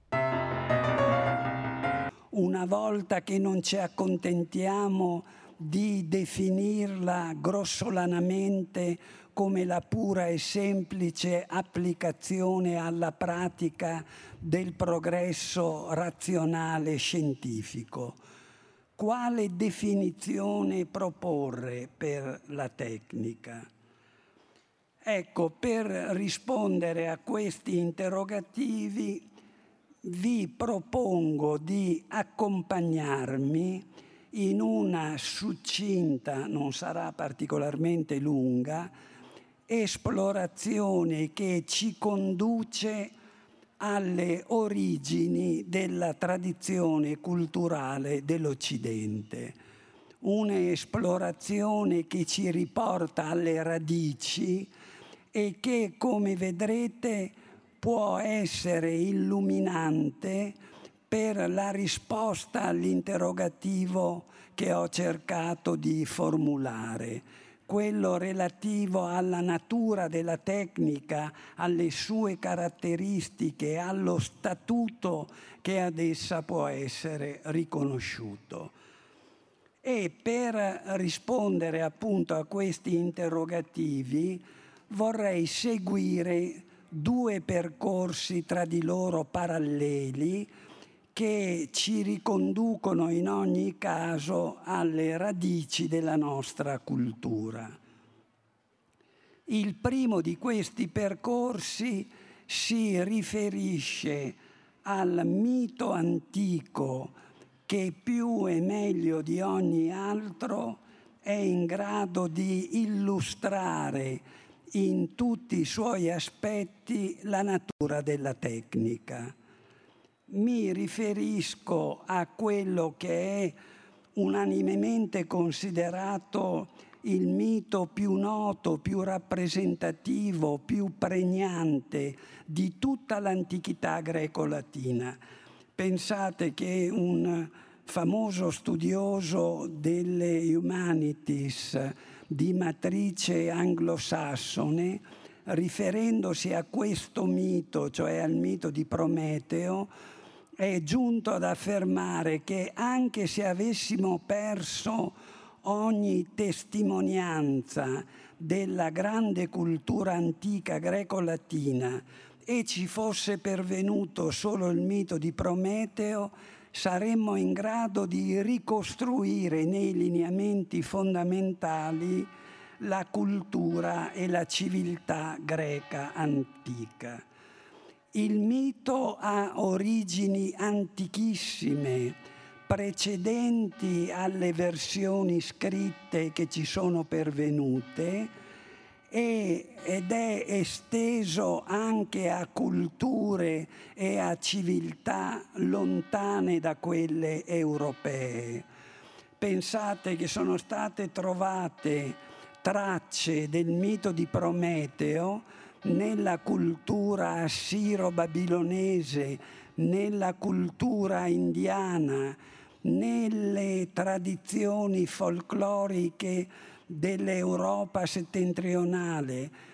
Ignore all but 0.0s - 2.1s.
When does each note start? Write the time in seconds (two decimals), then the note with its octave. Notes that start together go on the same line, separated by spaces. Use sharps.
0.12 C3 E5
0.32 F2
0.51 F1
0.70 B2 D#5
0.84 C2 D5
0.98 C#5
1.08 B2 F5
1.26 C2 F5
1.45 C2
1.64 C2
1.83 F#1 F5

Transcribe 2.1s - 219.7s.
una volta che non ci accontentiamo di definirla grossolanamente come la pura e semplice applicazione alla pratica del progresso razionale scientifico. Quale definizione proporre per la tecnica? Ecco, per rispondere a questi interrogativi vi propongo di accompagnarmi in una succinta, non sarà particolarmente lunga, esplorazione che ci conduce alle origini della tradizione culturale dell'Occidente. Un'esplorazione che ci riporta alle radici e che, come vedrete, può essere illuminante per la risposta all'interrogativo che ho cercato di formulare, quello relativo alla natura della tecnica, alle sue caratteristiche, allo statuto che ad essa può essere riconosciuto. E per rispondere appunto a questi interrogativi vorrei seguire due percorsi tra di loro paralleli che ci riconducono in ogni caso alle radici della nostra cultura. Il primo di questi percorsi si riferisce al mito antico che più e meglio di ogni altro è in grado di illustrare in tutti i suoi aspetti la natura della tecnica. Mi riferisco a quello che è unanimemente considerato il mito più noto, più rappresentativo, più pregnante di tutta l'antichità greco-latina. Pensate che un famoso studioso delle humanities, di matrice anglosassone, riferendosi a questo mito, cioè al mito di Prometeo, è giunto ad affermare che anche se avessimo perso ogni testimonianza della grande cultura antica greco-latina e ci fosse pervenuto solo il mito di Prometeo, saremmo in grado di ricostruire nei lineamenti fondamentali la cultura e la civiltà greca antica. Il mito ha origini antichissime, precedenti alle versioni scritte che ci sono pervenute ed è esteso anche a culture e a civiltà lontane da quelle europee. Pensate che sono state trovate tracce del mito di Prometeo nella cultura assiro-babilonese, nella cultura indiana, nelle tradizioni folcloriche dell'Europa settentrionale